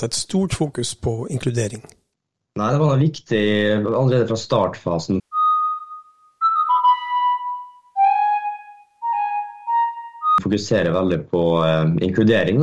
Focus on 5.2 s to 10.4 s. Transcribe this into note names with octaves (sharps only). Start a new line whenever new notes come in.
D#6
E6
D#6
B5
B5
G5
G#5
A#5
G#5
A#5
D#6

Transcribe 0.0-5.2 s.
et stort fokus på inkludering. Nei, Det var viktig allerede fra startfasen